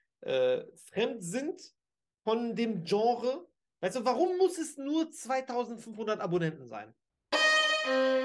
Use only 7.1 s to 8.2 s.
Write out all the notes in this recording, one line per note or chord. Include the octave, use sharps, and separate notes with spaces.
D#5
C4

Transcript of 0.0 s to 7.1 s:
äh, fremd sind von dem Genre. Weißt du, warum muss es nur 2500 Abonnenten sein,